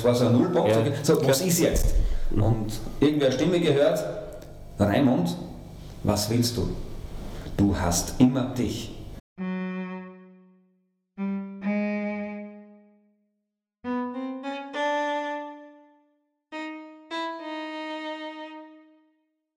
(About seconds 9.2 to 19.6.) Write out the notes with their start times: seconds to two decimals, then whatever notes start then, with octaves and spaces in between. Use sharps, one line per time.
9.38 F#3
11.17 G3
11.61 G#3
13.84 B3
14.14 C4
14.43 C#4
14.73 D4
16.52 D#4
17.11 E4
17.41 D#4